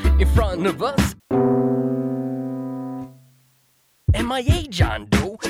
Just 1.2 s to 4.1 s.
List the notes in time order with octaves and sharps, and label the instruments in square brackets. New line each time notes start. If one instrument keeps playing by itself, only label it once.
[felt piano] C3 B3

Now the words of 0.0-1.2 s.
in front of us.